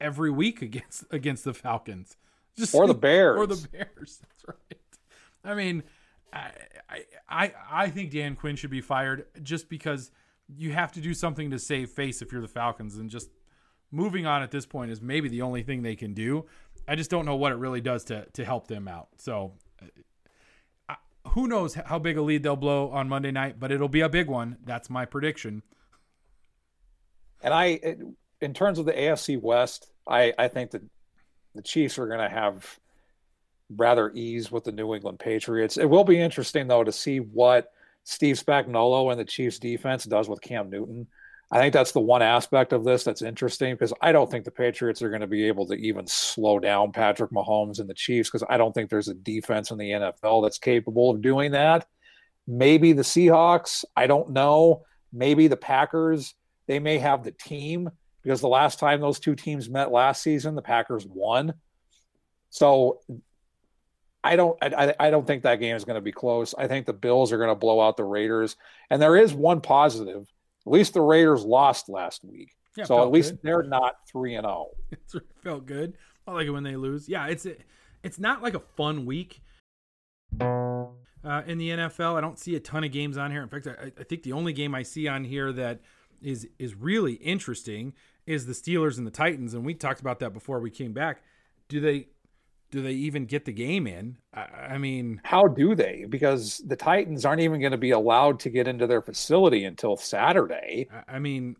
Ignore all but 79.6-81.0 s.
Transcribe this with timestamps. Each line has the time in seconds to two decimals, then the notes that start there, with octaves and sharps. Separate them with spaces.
80.32 A2
80.40 B2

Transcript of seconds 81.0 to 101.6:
uh, in the NFL. I don't see a ton of games on here. In fact, I, I think the only game I see on here that is is really interesting is the Steelers and the Titans, and we talked about that before we came back. Do they do they even get the game in? I, I mean, how do they? Because the Titans aren't even going to be allowed to get into their facility until Saturday. I, I mean,